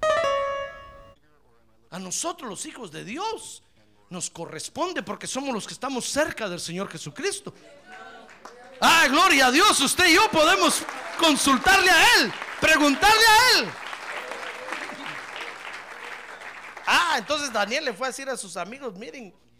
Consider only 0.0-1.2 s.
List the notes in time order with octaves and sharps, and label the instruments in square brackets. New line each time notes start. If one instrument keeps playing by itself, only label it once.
[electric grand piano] D#5
D5
E5
C#5